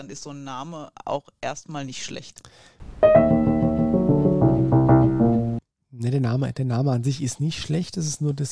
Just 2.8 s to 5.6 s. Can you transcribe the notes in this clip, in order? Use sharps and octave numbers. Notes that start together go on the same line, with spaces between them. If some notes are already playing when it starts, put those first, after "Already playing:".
D#5
D#2 E5
D#2
D#2
D#2
D#2
F#3
D3
F#3
C2
C2
C2
C2
C2
A#2
A#2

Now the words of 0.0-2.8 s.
dann ist so ein Name auch erstmal nicht schlecht.